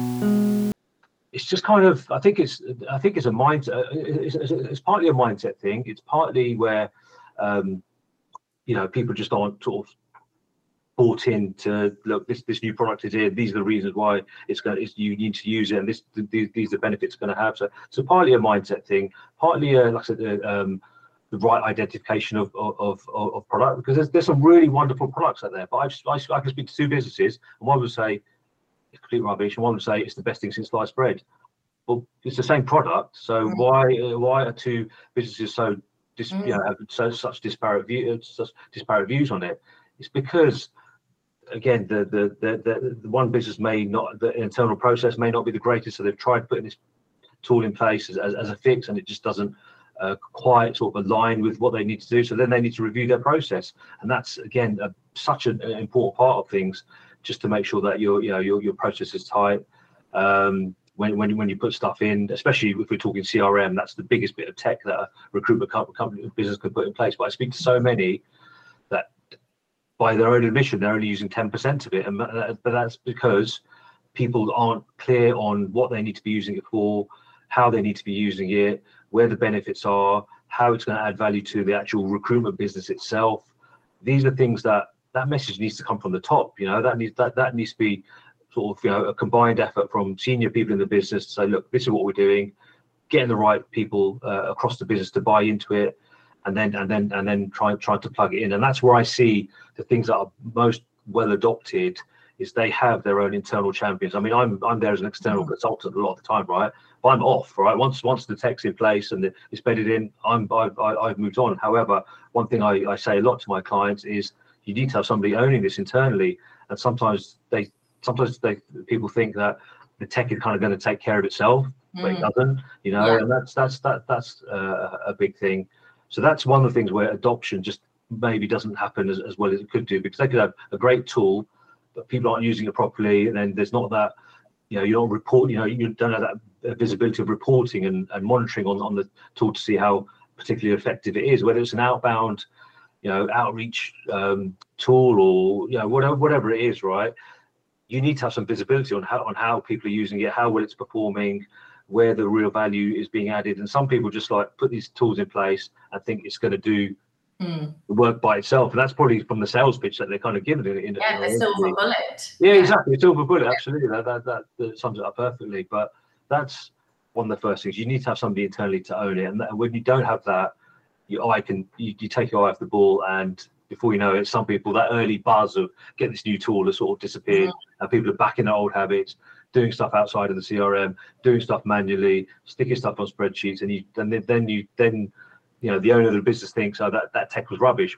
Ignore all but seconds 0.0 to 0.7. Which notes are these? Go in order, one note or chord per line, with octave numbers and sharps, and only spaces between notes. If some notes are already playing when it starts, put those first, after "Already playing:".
Already playing: B2
G#3